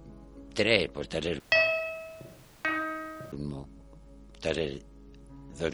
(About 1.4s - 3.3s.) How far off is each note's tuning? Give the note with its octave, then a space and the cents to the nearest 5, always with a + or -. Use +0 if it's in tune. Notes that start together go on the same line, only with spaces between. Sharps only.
E5 -35
D#4 +20